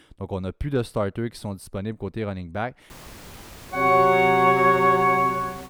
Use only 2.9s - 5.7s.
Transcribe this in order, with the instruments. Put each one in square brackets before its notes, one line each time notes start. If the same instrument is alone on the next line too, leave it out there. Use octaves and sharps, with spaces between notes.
[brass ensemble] C3 F#3 C#5 [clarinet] F#5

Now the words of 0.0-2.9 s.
Donc on n'a plus de starters qui sont disponibles côté running back.